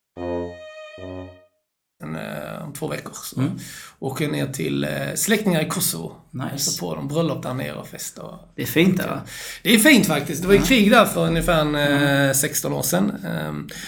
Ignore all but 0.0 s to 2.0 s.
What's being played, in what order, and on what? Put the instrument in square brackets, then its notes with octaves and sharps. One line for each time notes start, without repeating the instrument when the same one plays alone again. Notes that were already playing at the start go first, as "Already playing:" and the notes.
[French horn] F2 [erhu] D#5
[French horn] F#2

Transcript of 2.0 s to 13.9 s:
Eh, om två veckor. Så åker ner till eh, släktingar i Kosovo. Nice. Hälsar på dem. Bröllop där nere och fest. Och, Det är fint det va? det är fint faktiskt. Det var ju krig där för ungefär en, eh, 16 år sedan. Ehm,